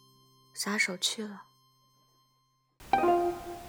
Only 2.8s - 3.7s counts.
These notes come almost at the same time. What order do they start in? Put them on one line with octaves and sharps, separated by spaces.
G5 D#5 F4 F5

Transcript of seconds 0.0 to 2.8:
撒手去了。